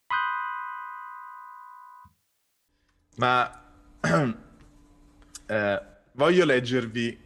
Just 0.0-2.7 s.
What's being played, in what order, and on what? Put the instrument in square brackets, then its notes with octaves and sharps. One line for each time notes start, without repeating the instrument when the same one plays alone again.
[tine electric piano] B5 C6 D#6 F#6 G6